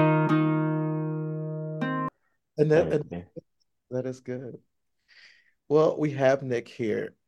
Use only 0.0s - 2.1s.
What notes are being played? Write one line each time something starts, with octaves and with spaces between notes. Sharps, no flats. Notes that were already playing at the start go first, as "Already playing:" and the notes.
Already playing: D#3 D#4 F4
D#3 D#4
C4